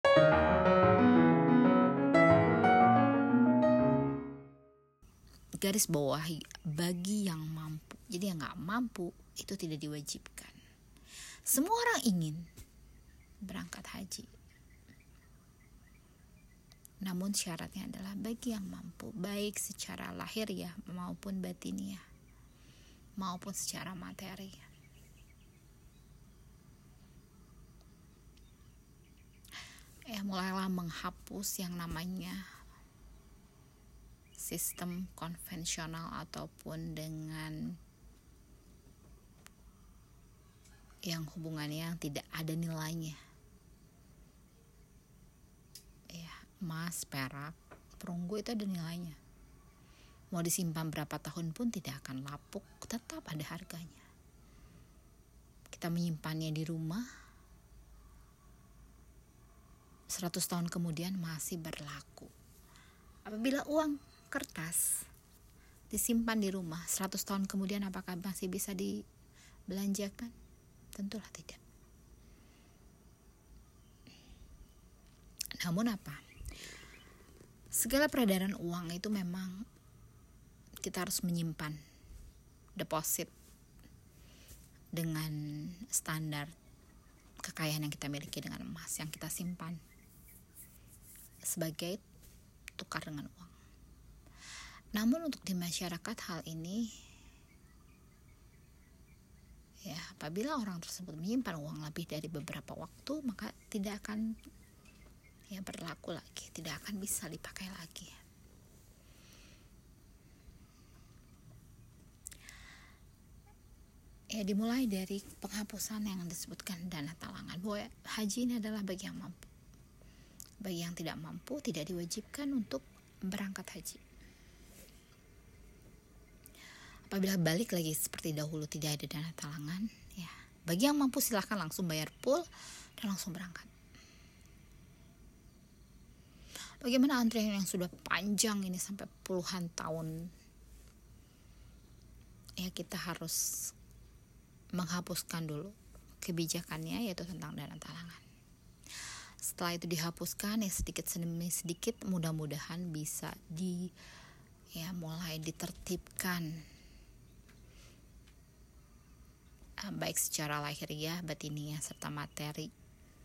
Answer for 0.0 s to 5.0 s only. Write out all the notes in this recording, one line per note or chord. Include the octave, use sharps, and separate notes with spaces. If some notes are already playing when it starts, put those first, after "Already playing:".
C#5
D#3 D#5
D#2
F#3
F#3
G#2
B3
E3
C#3
B3
F#3
C#3
C#4
E3 E5
G#2
A#3
F#3 F#5
A#2
C#4
A#3
B2
D#4
B2 D#5
C#2